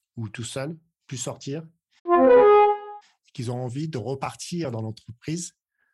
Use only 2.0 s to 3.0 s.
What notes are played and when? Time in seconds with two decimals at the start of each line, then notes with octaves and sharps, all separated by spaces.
2.08 F4
2.17 C4
2.26 B4
2.35 G#4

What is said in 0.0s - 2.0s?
ou tout seul, plus sortir,